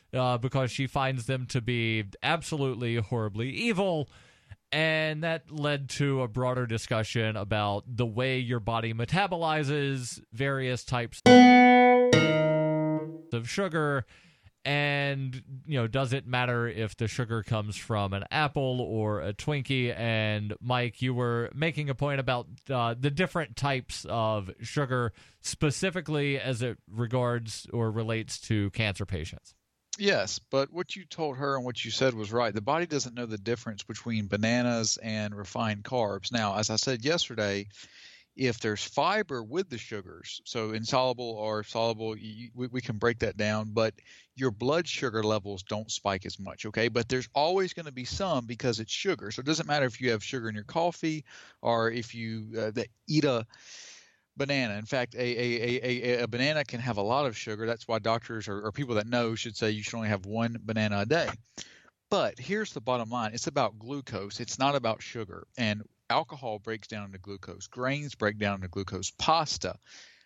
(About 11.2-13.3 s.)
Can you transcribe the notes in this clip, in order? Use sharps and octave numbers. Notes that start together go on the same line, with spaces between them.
B3
D#3